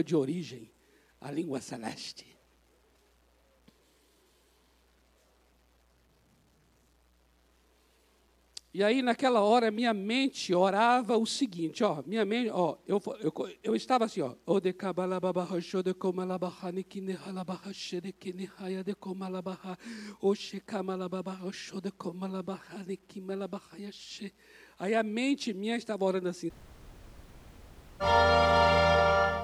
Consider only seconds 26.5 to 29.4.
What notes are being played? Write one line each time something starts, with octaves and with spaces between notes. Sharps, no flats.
E2 G3 A#4 D5 F5 F6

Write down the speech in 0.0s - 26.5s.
de origem, a língua celeste. E aí, naquela hora, minha mente orava o seguinte, ó, minha mente, ó, eu, eu, eu estava assim, ó, Aí a mente minha estava orando assim,